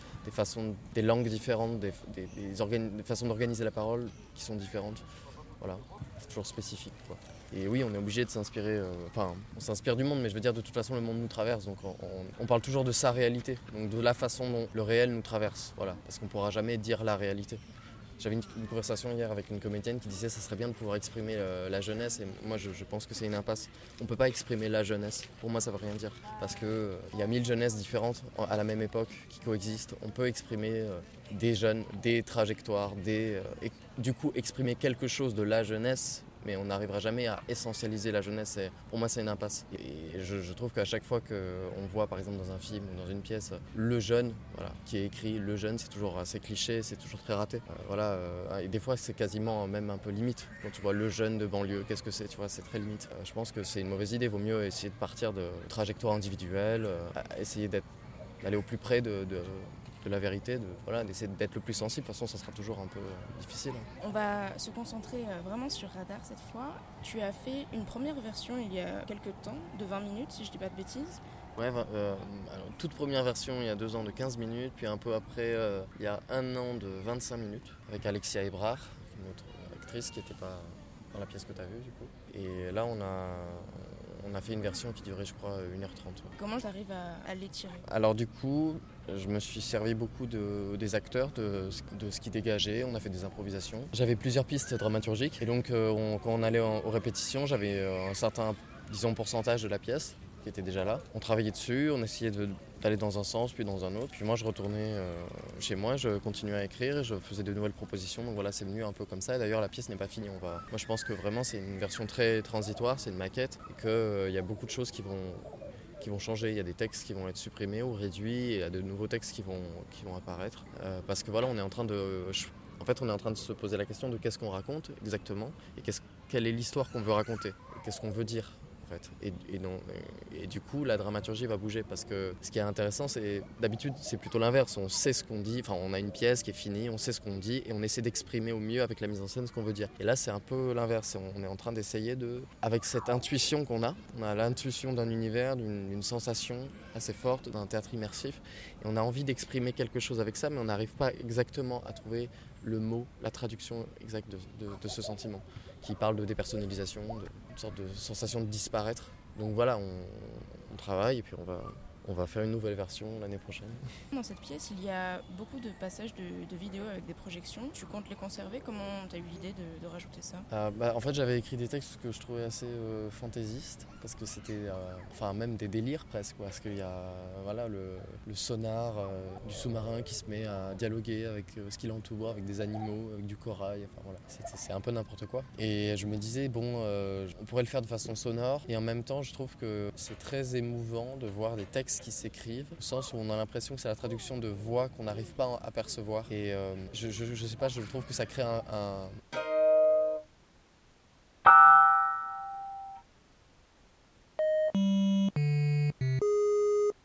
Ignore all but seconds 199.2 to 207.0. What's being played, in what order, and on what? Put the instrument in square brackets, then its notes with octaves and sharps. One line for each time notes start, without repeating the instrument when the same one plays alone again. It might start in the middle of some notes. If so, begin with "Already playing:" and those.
[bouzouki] D#4 A#4 C5 D#5
[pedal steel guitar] G5 A#5 D6 E6 F#6
[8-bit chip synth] D#5
G3
D3
C3
G#4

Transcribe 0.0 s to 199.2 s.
des façons, des langues différentes, des, des façons d'organiser la parole qui sont différentes. Voilà, c'est toujours spécifique. Et oui, on est obligé de s'inspirer, euh, enfin, on s'inspire du monde, mais je veux dire, de toute façon, le monde nous traverse, donc on, on, on, parle toujours de sa réalité, donc de la façon dont le réel nous traverse, voilà, parce qu'on ne pourra jamais dire la réalité. J'avais une, conversation hier avec une comédienne qui disait que ça serait bien de pouvoir exprimer euh, la jeunesse et moi je, pense que c'est une impasse. On ne peut pas exprimer la jeunesse. Pour moi ça veut rien dire parce qu'il euh, y a mille jeunesses différentes à la même époque qui coexistent. On peut exprimer euh, des jeunes, des trajectoires, des, et du coup exprimer quelque chose de la jeunesse mais on n'arrivera jamais à essentialiser la jeunesse. Et pour moi, c'est une impasse. Et je, trouve qu'à chaque fois qu'on voit, par exemple, dans un film ou dans une pièce, le jeune, voilà, qui est écrit, le jeune, c'est toujours assez cliché, c'est toujours très raté. Euh, voilà, euh, et des fois, c'est quasiment même un peu limite. Quand tu vois le jeune de banlieue, qu'est-ce que c'est Tu vois, c'est très limite. Euh, je pense que c'est une mauvaise idée. Vaut mieux essayer de partir de trajectoires individuelles, essayer d'aller au plus près de de la vérité, de, voilà, d'essayer d'être le plus sensible. De toute façon, ça sera toujours un peu difficile. On va se concentrer vraiment sur Radar cette fois. Tu as fait une première version il y a quelques temps, de 20 minutes, si je dis pas de bêtises. Ouais, euh, alors, toute première version il y a deux ans de 15 minutes, puis un peu après euh, il y a un an de 25 minutes, avec Alexia Ebrard, une autre actrice qui n'était pas dans la pièce que tu as vue du coup. Et là on a, on a fait une version qui durait je crois 1h30. Comment tu arrives à, à l'étirer? Alors du coup, je me suis servi beaucoup de, des acteurs, de, de, ce qui dégageait, on a fait des improvisations. J'avais plusieurs pistes dramaturgiques et donc euh, on, quand on allait en, aux répétitions, j'avais un certain disons, pourcentage de la pièce qui était déjà là. On travaillait dessus, on essayait d'aller dans un sens puis dans un autre. Puis moi je retournais euh, chez moi, je continuais à écrire, je faisais de nouvelles propositions. Donc voilà, c'est venu un peu comme ça. D'ailleurs la pièce n'est pas finie. On va... Moi je pense que vraiment c'est une version très transitoire, c'est une maquette et qu'il euh, y a beaucoup de choses qui vont qui vont changer. Il y a des textes qui vont être supprimés ou réduits et il y a de nouveaux textes qui vont, qui vont apparaître. Euh, parce que voilà, on est en train de. En fait, on est en train de se poser la question de qu'est-ce qu'on raconte exactement et qu est quelle est l'histoire qu'on veut raconter, qu'est-ce qu'on veut dire Et, du coup, la dramaturgie va bouger parce que ce qui est intéressant, c'est d'habitude, c'est plutôt l'inverse. On sait ce qu'on dit, enfin, on a une pièce qui est finie, on sait ce qu'on dit et on essaie d'exprimer au mieux avec la mise en scène ce qu'on veut dire. Et là, c'est un peu l'inverse. On est en train d'essayer de, avec cette intuition qu'on a, on a l'intuition d'un univers, d'une sensation assez forte, d'un théâtre immersif, et on a envie d'exprimer quelque chose avec ça, mais on n'arrive pas exactement à trouver le mot, la traduction exacte de, ce sentiment, qui parle de dépersonnalisation, de, sorte de sensation de disparaître. Donc voilà, on travaille et puis on va, on va faire une nouvelle version l'année prochaine. Dans cette pièce, il y a beaucoup de passages de, de vidéos avec des projections. Tu comptes les conserver? Comment tu as eu l'idée de, de, rajouter ça? Euh, bah, En fait, j'avais écrit des textes que je trouvais assez euh, fantaisistes, parce que c'était, euh, enfin, même des délires presque, parce qu'il y a voilà, le, le sonar euh, du sous-marin qui se met à dialoguer avec ce qui l'entoure, avec des animaux, avec du corail, enfin voilà, c'est un peu n'importe quoi. Et je me disais, bon, on pourrait le faire de façon sonore, et en même temps, je trouve que c'est très émouvant de voir des textes qui s'écrivent, au sens où on a l'impression que c'est la traduction de voix qu'on n'arrive pas à percevoir. Et euh, je, je, sais pas, je trouve que ça crée un.